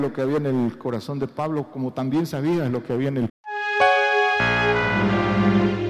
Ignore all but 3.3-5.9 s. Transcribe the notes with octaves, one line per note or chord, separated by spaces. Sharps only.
G#4 G#5
C#5 F#5
A#1
G#2 G3 F4 B4
G4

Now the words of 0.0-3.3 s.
lo que había en el corazón de Pablo, como también sabía lo que había en el